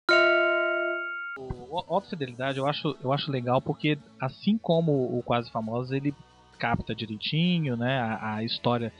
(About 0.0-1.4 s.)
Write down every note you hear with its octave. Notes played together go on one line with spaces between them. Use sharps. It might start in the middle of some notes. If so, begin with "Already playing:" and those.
F4 D#5 E5 F6 C#7 F7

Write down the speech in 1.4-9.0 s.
O Alta Fidelidade eu acho, eu acho legal porque, assim como o Quase Famosos, ele capta direitinho, né? A, a história.